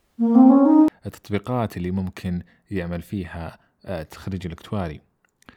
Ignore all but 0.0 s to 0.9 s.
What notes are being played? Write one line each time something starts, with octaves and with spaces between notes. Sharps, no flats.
A#3
C4
C#4
D#4